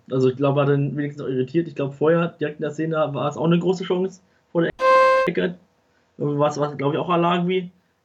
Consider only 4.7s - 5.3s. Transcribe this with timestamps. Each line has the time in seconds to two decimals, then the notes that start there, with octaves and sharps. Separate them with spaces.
4.81 C5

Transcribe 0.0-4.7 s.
Also ich glaube, war dann wenigstens auch irritiert. Ich glaube, vorher, direkt in der Szene, war es auch eine große Chance vor der